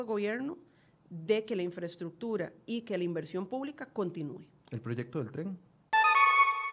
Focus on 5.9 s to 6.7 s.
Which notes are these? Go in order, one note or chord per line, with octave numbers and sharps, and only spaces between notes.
A5
D#6
C#6
C#6